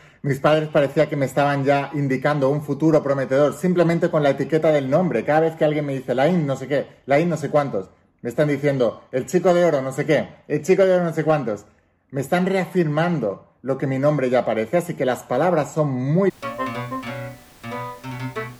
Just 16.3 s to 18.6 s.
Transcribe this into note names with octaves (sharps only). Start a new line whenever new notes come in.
A#2 C#4
C4
A#2
B2 B3
C4
A#2
B2 C#4
A#2
B2 B3
C3
B2
C3
B2 A3